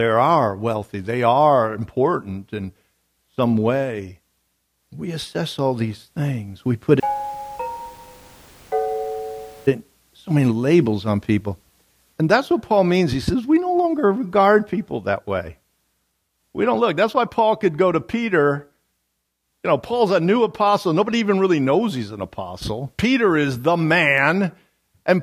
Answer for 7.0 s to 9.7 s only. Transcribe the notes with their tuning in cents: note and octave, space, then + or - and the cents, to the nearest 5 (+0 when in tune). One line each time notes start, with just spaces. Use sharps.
C#5 -30 G#5 +0
B4 +35 A#5 +0
A4 +0 C#5 +10 F#5 +15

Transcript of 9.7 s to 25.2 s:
in so many labels on people. And that's what Paul means. He says we no longer regard people that way. We don't look. That's why Paul could go to Peter. You know, Paul's a new apostle. Nobody even really knows he's an apostle. Peter is the man. And